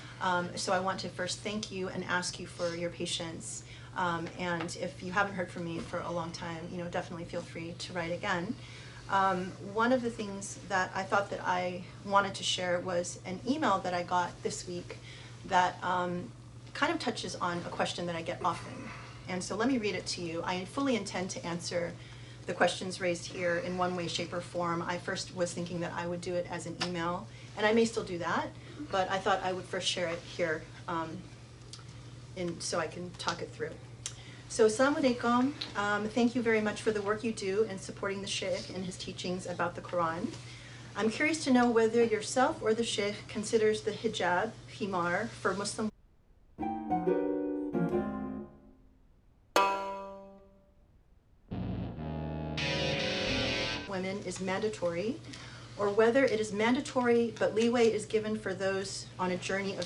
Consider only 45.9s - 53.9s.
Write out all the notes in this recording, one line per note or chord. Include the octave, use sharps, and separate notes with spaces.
A3 D#4 E4 G5
F3 D#4 F#5
D4 F#4 G4 A#4 B4 C#5
E3 F3 A#3 C#4 F4
D2 G#3 C4 F4 D5 G5
G3
A#1 F#2 A#2
D#2 A3 C#4
D2 G#2 C#3 F#3
F#2 B2
F1 A#2 C4
E1 A2